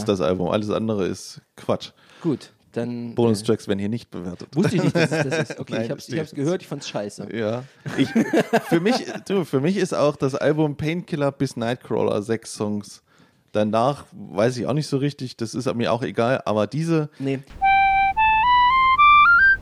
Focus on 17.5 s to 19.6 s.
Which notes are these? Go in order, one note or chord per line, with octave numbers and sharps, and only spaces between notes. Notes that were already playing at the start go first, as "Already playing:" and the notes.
G5
A5
B5
C6
D6
F6
G6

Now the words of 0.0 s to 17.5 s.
ist das Album. Alles andere ist Quatsch. Gut, dann. Bonustracks werden hier nicht bewertet. Äh, wusste ich nicht, dass es das ist. Okay, Nein, ich hab's, ich hab's gehört, ich fand's scheiße. Ja. Ich, für, mich, du, für mich ist auch das Album Painkiller bis Nightcrawler sechs Songs. Danach weiß ich auch nicht so richtig, das ist mir auch egal, aber diese, Nee.